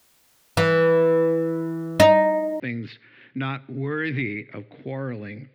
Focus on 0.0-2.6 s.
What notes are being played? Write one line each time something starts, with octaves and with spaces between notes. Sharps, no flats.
E3
D#4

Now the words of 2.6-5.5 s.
things not worthy of quarreling